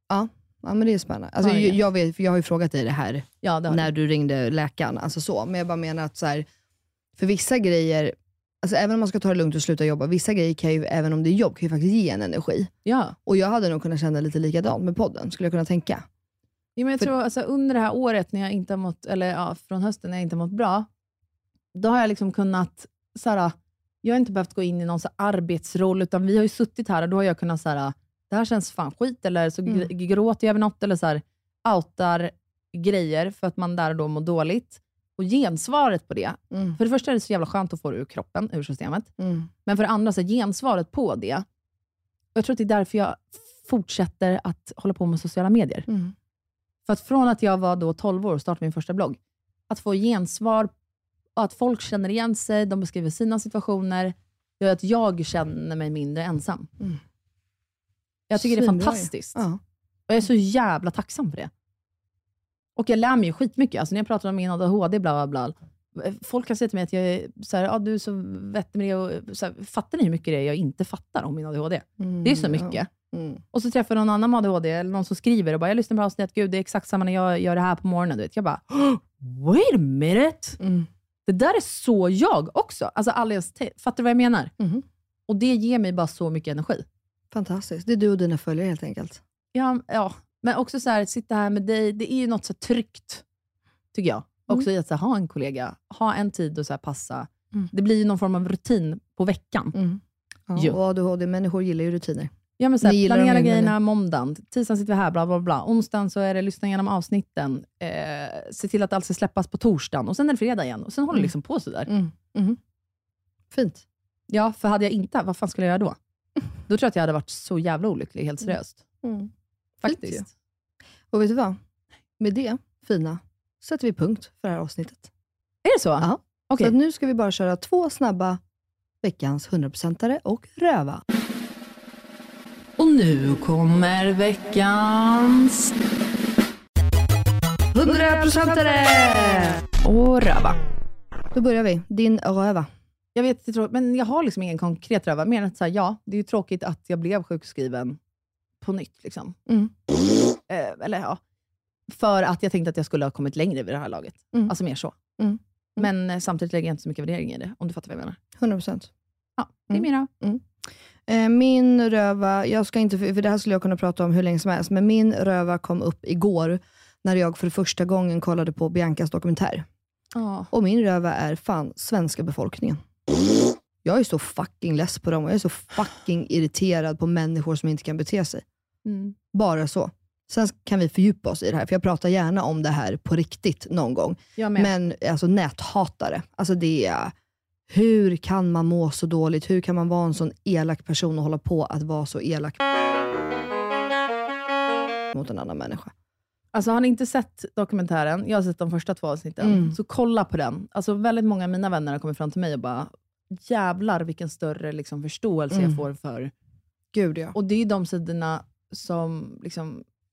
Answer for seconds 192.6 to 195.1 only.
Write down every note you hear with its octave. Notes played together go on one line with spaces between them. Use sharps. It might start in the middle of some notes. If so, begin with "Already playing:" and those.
Already playing: C#4
B2
B2
D#2
B3
G#3
C#4
C#4
A#3
C#4
C#4
A#3
A#3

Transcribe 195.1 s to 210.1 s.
mot en annan människa? Alltså har ni inte sett dokumentären, jag har sett de första två avsnitten, Mm. så kolla på den. Alltså väldigt många av mina vänner har kommit fram till mig och bara, jävlar vilken större liksom, förståelse Mm. jag får för... Gud ja. Och det är de sidorna som liksom,